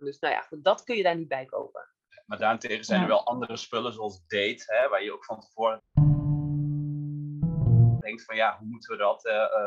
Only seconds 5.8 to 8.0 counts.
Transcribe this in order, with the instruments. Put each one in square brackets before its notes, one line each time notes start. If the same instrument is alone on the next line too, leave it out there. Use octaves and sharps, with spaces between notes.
[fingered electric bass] D3
E3
C3
A#2